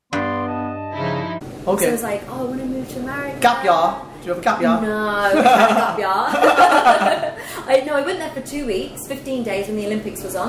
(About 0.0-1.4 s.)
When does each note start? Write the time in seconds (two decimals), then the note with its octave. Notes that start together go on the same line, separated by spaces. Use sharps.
0.13 G2 B3 D5 C6
0.48 D#5 A5
0.94 C#3 F3 D#4 E4